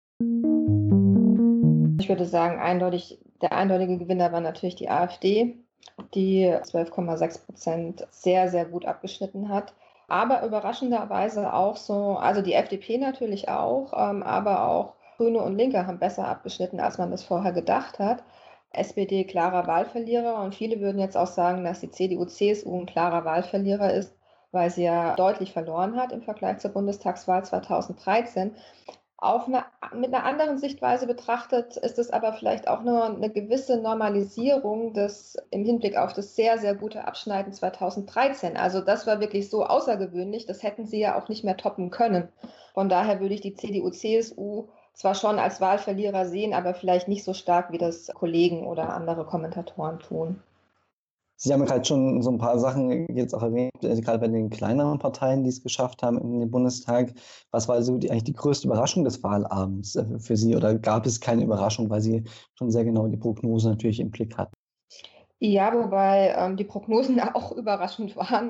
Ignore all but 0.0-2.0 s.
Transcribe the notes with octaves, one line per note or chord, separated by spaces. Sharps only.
A#3
D#4
G#2
G3
A#3
A#3
D#3